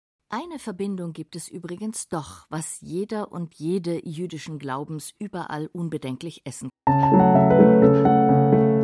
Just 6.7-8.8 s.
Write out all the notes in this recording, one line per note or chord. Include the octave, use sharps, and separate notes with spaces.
C#3 A5
A5
F#3 A3
F#5
C#3 E5
B4
F#3 A3
C#3 A4
A3 F#5
C#3
A3